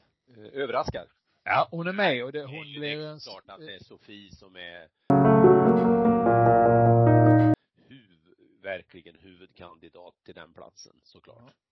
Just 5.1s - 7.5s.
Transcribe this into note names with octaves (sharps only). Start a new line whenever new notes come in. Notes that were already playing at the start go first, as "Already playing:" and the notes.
Already playing: C#3 F#3 A3
A3
F#3
A#3
A#3
A#3
A#2
A#2
A#2
A#2
D#4
D#4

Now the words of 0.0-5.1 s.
eh, överraskar. Ja, hon är med och det, hon det blir en... klart att det är Sofie som är